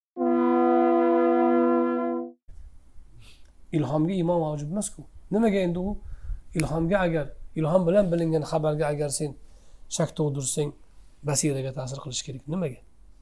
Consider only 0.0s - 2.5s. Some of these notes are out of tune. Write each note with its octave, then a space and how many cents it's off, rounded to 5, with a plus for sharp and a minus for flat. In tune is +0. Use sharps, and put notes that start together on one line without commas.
B3 +0 F4 -45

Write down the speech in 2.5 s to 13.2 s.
edi. Ilhomga iymon vojib emasku. Nimaga endi u? Ilhomga agar ilhom bilan bilingan xabarga agar sen shak tug'dirsang basiraga ta'sir qilishi kerak nimaga